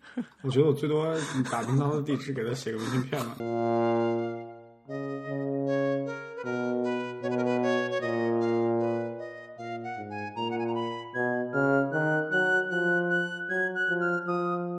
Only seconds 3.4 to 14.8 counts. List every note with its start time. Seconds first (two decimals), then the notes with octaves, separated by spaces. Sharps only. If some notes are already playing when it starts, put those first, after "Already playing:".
Already playing: A#2 F5
4.88 C#3 D#5
5.27 C#3
5.66 C#5
6.06 A#4
6.36 B4
6.44 B2 A#4
6.83 B4
7.22 B2 C#5
7.30 B4
7.37 A#4
7.45 B4
7.62 C#5
7.91 C#5
8.01 A#2 D#5
8.40 F5
8.79 B4
9.18 D#5
9.58 A#2 F5
9.84 F#5
9.97 G#2
10.10 G#5
10.36 A#2 A#5
10.51 F#5
10.59 G#5
10.67 A#5
10.75 B5
11.14 B2 G#6
11.53 C#3 F6
11.92 D#3 F#6
12.31 F#3 F#6
12.71 F3 F#6
13.10 F#6
13.49 F#3 G#6
13.75 F#6
13.89 F3
14.01 F6
14.27 F3 D#6